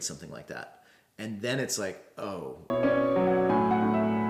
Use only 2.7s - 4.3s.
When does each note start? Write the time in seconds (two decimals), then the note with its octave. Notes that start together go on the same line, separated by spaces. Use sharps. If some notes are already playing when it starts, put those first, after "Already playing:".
Already playing: B2 E4 C#5
2.83 C#4 D5
3.16 F#3
3.27 F#5
3.49 A2 G#5
3.71 F#5
3.82 A2
3.94 E5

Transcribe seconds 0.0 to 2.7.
something like that, and then it's like, oh